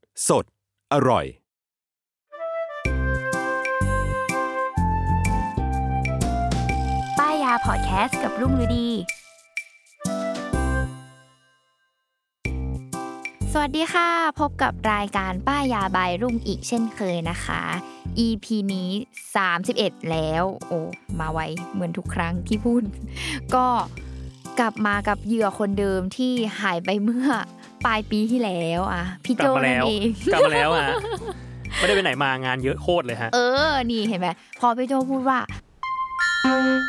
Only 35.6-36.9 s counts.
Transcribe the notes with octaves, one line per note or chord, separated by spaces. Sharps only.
C6
F6 A6 A#6
C4